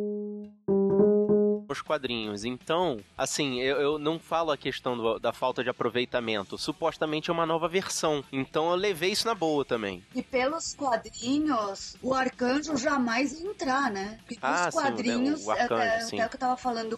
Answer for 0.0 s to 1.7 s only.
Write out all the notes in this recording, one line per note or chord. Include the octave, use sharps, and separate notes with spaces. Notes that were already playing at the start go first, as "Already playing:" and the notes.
Already playing: G#3
G3
G3
G#3
G#3